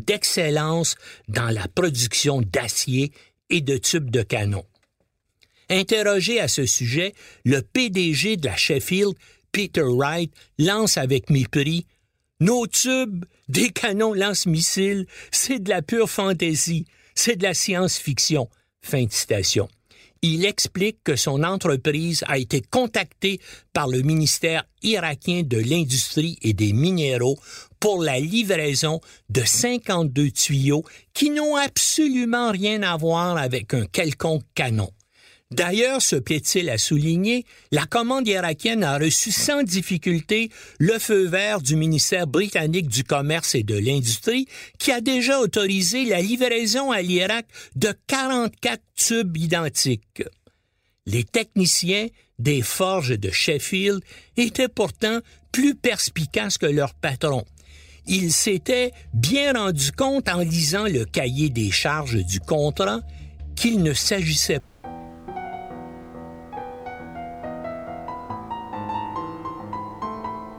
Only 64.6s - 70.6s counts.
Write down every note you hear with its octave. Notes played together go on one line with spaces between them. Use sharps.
E2 G5
F#3 G5
F#5
F5
F#5
E2
E2
G#5
B3 G5
F#5
E2
F5
E2 D#5
E5
E2 F5
B5
A1 B5
A#5
G#2 A5
A5
A#5
E3 C6
C6
G#2
B5
A3 C6
B5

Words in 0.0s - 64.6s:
d'excellence dans la production d'acier et de tubes de canon. Interrogé à ce sujet, le PDG de la Sheffield, Peter Wright, lance avec mépris Nos tubes, des canons lance-missiles, c'est de la pure fantaisie, c'est de la science-fiction. Fin de citation il explique que son entreprise a été contactée par le ministère irakien de l'Industrie et des Minéraux pour la livraison de 52 tuyaux qui n'ont absolument rien à voir avec un quelconque canon. D'ailleurs, se plaît-il à souligner, la commande irakienne a reçu sans difficulté le feu vert du ministère britannique du Commerce et de l'Industrie qui a déjà autorisé la livraison à l'Irak de 44 tubes identiques. Les techniciens des forges de Sheffield étaient pourtant plus perspicaces que leurs patrons. Ils s'étaient bien rendus compte en lisant le cahier des charges du contrat qu'il ne s'agissait